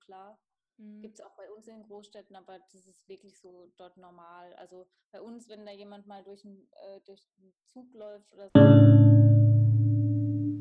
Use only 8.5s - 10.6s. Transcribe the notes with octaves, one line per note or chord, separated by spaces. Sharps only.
A2 C#3 D4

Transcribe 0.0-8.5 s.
klar. Mhm. Gibt es auch bei uns in Großstädten, aber das ist wirklich so dort normal. Also bei uns, wenn da jemand mal durch einen, äh, durch einen Zug läuft oder